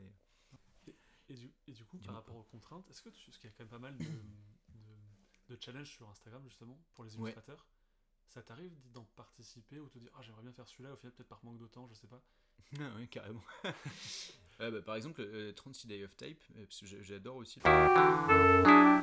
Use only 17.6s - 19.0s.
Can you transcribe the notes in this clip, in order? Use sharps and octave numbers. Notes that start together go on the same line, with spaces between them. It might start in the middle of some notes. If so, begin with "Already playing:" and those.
D#2 D#3 E4 F#4 G4
D3 E3
F#2 A4
F#3 D4 E4 G#4
G4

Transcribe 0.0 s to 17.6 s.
et Et du, et du coup, par rapport aux contraintes, est-ce que tu, parce qu'il y a quand même pas mal de, de, de challenges sur Instagram justement pour les Ouais. illustrateurs, ça t'arrive d'en participer ou te dire ah j'aimerais bien faire celui-là au final peut-être par manque de temps, je sais pas. Ah oui, carrément. Ouais, bah, par exemple, euh, 36 Day of Type, euh, parce que j'a- j'adore aussi